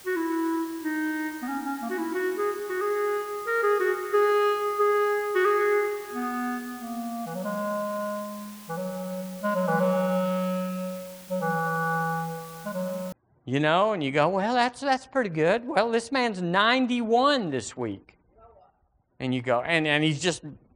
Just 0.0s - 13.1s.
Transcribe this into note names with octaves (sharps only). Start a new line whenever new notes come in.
F#4
E4
D#4
B3
C#4
C#4
A#3
F#4
E4
F#4
G#4
F#4
G#4
A#4
G#4
F#4
G#4
G#4
F#4
G#4
B3
A#3
E3
F#3
G#3
E3
F#3
G#3
F#3
E3
F#3
F#3
E3
G#3
F#3